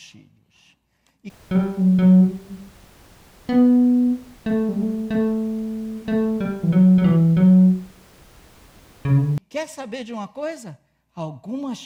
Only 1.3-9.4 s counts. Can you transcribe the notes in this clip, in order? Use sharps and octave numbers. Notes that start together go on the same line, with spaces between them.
F#3
G3
F#3
F#3
G3
B3
A3
G3
A3
A3
A3
G3
E3
F#3
F#3
E3
F#3
C#3
D3